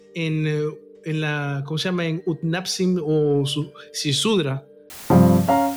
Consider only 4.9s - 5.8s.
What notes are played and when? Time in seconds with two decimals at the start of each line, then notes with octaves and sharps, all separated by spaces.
5.10 G2 C3 F3
5.47 C#4 F5 A#5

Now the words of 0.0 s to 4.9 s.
en, eh, en la, ¿cómo se llama? En Utnapsim o Su- Sisudra,